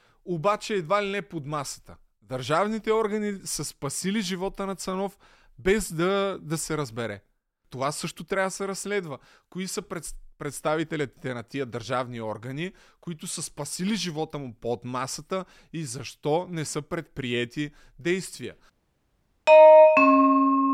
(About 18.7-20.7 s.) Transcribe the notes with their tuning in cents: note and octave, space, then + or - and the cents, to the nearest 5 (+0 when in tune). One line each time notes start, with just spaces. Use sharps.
D#5 +0 A#5 -5
C#4 -25 C6 +45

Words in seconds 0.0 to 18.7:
обаче едва ли не под масата. Държавните органи са спасили живота на Цанов без да, да се разбере. Това също трябва да се разследва. Кои са пред, представителите на тия държавни органи, които са спасили живота му под масата и защо не са предприети действия.